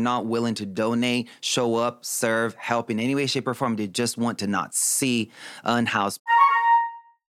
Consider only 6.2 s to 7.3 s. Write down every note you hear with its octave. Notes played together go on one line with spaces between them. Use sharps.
A#5
C#6
A#5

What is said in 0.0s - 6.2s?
not willing to donate, show up, serve, help in any way, shape, or form. They just want to not see unhoused